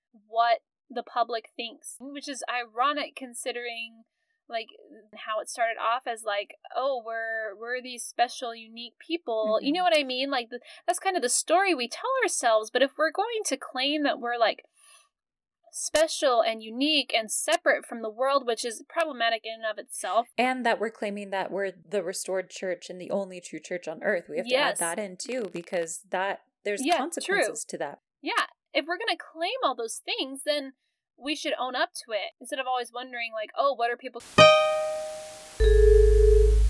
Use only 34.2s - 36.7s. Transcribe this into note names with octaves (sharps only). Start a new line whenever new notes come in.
D#5 G5
G#1 G#4 A4